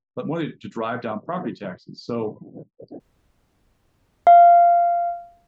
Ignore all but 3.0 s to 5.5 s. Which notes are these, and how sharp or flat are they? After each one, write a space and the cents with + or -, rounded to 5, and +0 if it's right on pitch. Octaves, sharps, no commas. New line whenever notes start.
F5 -15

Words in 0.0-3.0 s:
but money to drive down property taxes. So,